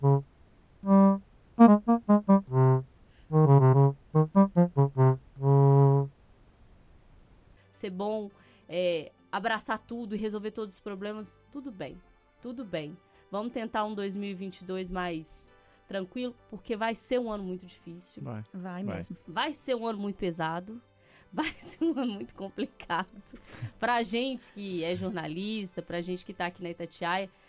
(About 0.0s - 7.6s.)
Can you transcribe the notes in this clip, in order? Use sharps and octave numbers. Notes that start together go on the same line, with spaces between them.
C#3
G3
A#3
G#3
A#3
G#3
G3
C3
D#3
C#3
C3
C#3
D#3
G3
F3
C#3
C3
C#3